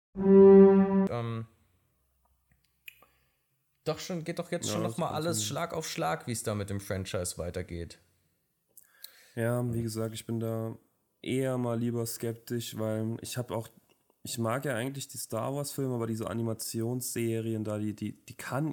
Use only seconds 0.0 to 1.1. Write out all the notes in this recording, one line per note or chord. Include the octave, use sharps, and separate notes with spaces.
G3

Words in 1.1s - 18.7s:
Ähm, doch schon, geht doch jetzt ja, schon nochmal alles Schlag auf Schlag, wie es da mit dem Franchise weitergeht. Ja, wie gesagt, ich bin da eher mal lieber skeptisch, weil ich habe auch, ich mag ja eigentlich die Star Wars-Filme, aber diese Animationsserien da, die, die, die kann